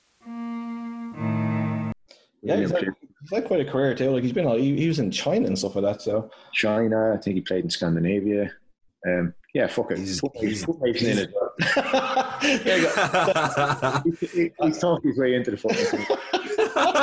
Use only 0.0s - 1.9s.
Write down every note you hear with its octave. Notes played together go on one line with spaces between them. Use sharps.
A#3
A2 D#3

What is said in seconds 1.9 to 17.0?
Yeah, he's Brilliant like, player. he's had quite a career too. Like he's been, he, he was in China and stuff like that. So China. I think he played in Scandinavia. Um, yeah, fuck it. He's- Put- he's- put Mason in as well. there you go. He- he- He's talked his way into the fucking.